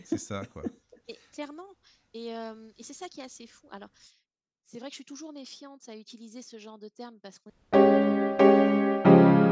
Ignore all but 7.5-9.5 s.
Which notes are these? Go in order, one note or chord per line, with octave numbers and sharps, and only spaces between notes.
G#3 C#4 G4 C#5
G#3 C#4 G4 C#5
C#3 F3 G#3 C#4 G4